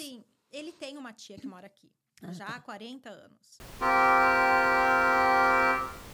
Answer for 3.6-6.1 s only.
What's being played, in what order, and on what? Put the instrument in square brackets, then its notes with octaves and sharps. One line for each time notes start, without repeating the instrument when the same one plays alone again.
[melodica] C4 F4 G4 A#4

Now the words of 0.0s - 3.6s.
assim, ele tem uma tia que mora aqui ah, já tá. há 40 anos.